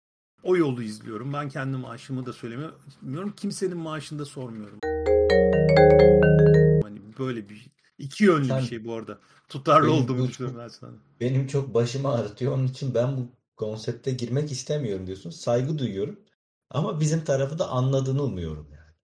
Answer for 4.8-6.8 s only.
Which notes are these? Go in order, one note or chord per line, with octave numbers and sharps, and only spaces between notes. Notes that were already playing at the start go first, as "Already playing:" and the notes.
D#2 A#4
D#2 G#4 C5
F#3 A#4 C#5
D#3 A#4
C#5
D#2 G#4 C5
C#5
F#3 G#4 C5
D#3
G#4
D#3
A#4